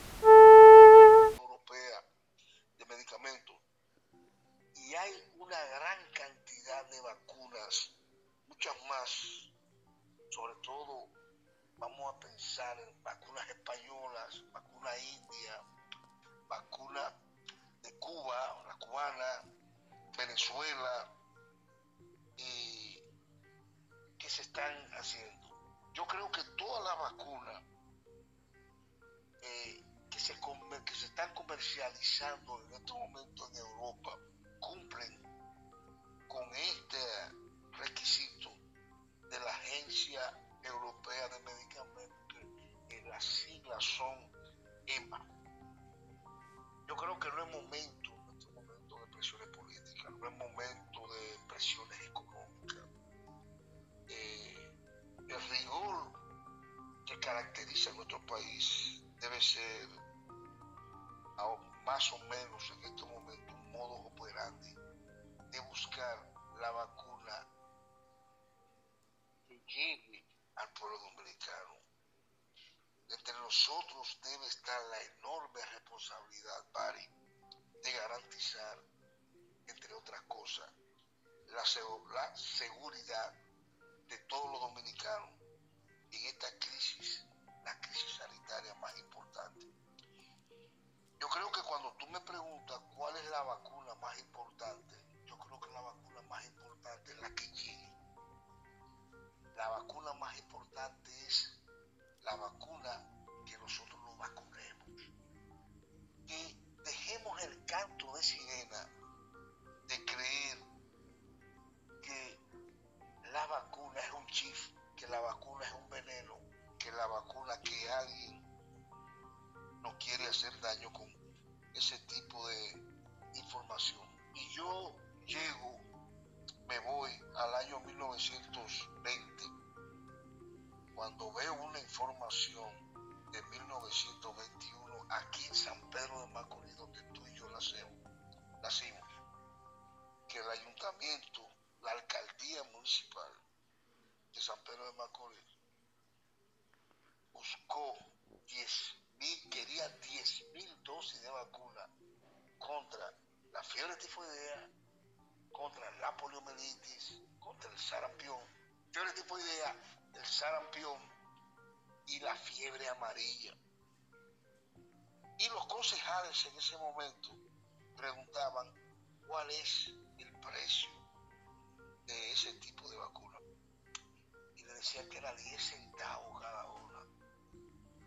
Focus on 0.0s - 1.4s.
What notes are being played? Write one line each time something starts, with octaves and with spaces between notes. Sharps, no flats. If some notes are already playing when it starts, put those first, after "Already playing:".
A4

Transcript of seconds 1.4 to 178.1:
Europea de Medicamentos. Y hay una gran cantidad de vacunas, muchas más, sobre todo vamos a pensar en vacunas españolas, vacunas indias, vacuna de Cuba, la cubana, Venezuela, y que se están haciendo. Yo creo que todas las vacunas eh, que, se, que se están comercializando en estos momentos en Europa cumplen con este requisito de la Agencia Europea de Medicamentos, que las siglas son EMA. Yo creo que no es momento, en este momento, de no es momento de presiones económicas. Eh, el rigor que caracteriza a nuestro país debe ser más o menos en este momento un modo operandi de buscar la vacuna que llegue al pueblo dominicano. Entre nosotros debe estar la enorme responsabilidad, Pari, de garantizar, entre otras cosas, la, la seguridad de todos los dominicanos en esta crisis, la crisis sanitaria más importante. Yo creo que cuando tú me preguntas cuál es la vacuna más importante, yo creo que la vacuna más importante es la que llegue. La vacuna más importante es la vacuna que nosotros nos vacunemos. Que dejemos el canto de sirena de creer que la vacuna es un chif, que la vacuna es un veneno, que la vacuna que alguien no quiere hacer daño con ese tipo de información. Y yo llego, me voy al año 1920, cuando veo una información de 1921 aquí en San Pedro de Macorís, donde tú y yo nacimos, que el ayuntamiento, la alcaldía municipal de San Pedro de Macorís, buscó 10 quería 10 mil dosis de vacuna contra la fiebre tifoidea, contra la poliomielitis, contra el sarampión, fiebre tifoidea, el sarampión y la fiebre amarilla. Y los concejales en ese momento preguntaban cuál es el precio de ese tipo de vacuna. Y le decían que era 10 centavos cada una